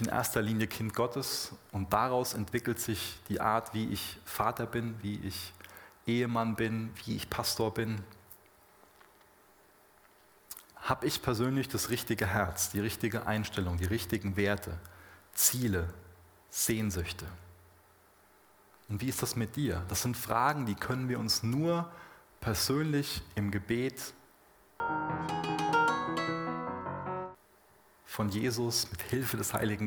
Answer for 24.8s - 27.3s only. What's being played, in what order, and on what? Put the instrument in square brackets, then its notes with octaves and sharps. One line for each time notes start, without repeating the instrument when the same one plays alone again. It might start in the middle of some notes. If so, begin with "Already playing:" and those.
Already playing: [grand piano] E1 [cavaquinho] A#4
[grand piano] D#3
E2
[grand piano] E2 [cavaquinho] G#4
[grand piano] D#3 [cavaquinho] G#4
[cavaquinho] G#4
[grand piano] E1 [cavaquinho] A#4
[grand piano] B3 [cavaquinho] C#5
[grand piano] E3
[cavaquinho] C#5 E5
[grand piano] E3
B3
F#2
F#1
F#3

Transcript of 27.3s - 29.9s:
von Jesus mit Hilfe des Heiligen